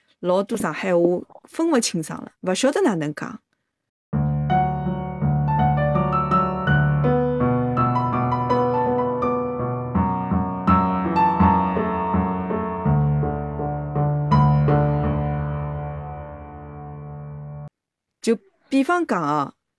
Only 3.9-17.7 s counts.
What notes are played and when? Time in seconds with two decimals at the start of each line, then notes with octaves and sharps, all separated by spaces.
4.13 D2
4.50 F#3 F#5
4.86 F#3
5.22 D2
5.48 A5
5.58 D2 F#5
5.77 D5
5.95 F#3 D6
6.12 E6
6.31 F#3 E6
6.67 D2 F#6
7.04 B3
7.40 B2
7.77 B2 E6
7.95 B5
8.12 B2 D6
8.32 B5
8.50 B3 B5
8.74 A5
8.86 B3
8.98 B5
9.22 B3 D6
9.59 B2
9.95 F#2
10.31 F#2
10.67 F#2 E6
11.05 E3
11.16 A5
11.40 F#2 A5
11.76 A3
12.14 F#2
12.50 A3
12.85 D2
13.23 D3
13.59 D3
13.95 D3
14.31 D2 B5
14.68 D3
15.03 D2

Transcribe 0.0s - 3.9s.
老多上海话分勿清爽了，勿晓得哪能讲。